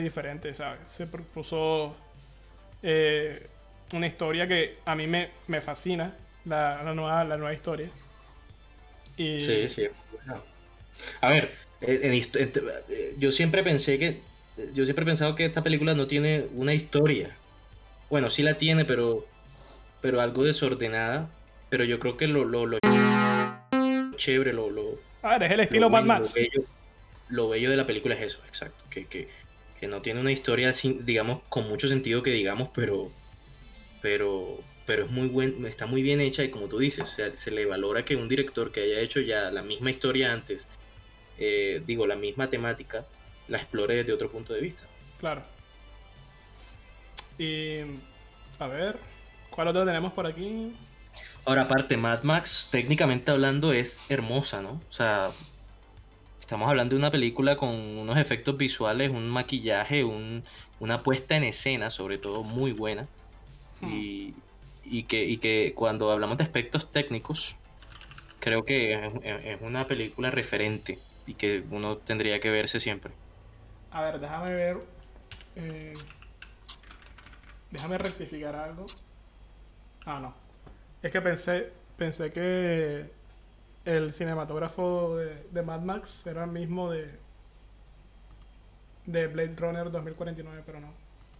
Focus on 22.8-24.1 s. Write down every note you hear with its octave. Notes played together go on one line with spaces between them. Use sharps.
B2 G#3
C4